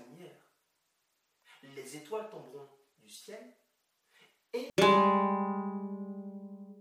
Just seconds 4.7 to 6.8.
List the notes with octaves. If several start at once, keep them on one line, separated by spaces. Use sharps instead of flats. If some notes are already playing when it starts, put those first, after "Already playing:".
G3 G#3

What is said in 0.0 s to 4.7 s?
lumière, les étoiles tomberont du ciel, et